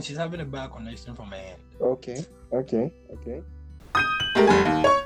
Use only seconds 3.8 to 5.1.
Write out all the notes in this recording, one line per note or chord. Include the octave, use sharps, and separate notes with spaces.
D#6 G6 D#7
F#7
G#3 A3 G4 A#4
F1 G3 G#5
D#2
C#5 C#6